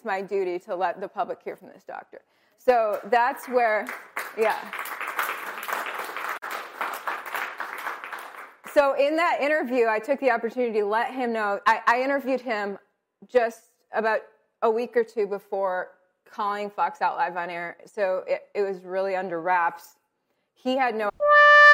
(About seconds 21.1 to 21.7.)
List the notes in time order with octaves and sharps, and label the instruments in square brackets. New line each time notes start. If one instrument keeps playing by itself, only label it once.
[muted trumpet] D5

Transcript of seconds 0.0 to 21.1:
my duty to let the public hear from this doctor. So that's where, yeah. So in that interview, I took the opportunity to let him know. I, I interviewed him just about a week or two before calling Fox out live on air. So it, it was really under wraps. He had no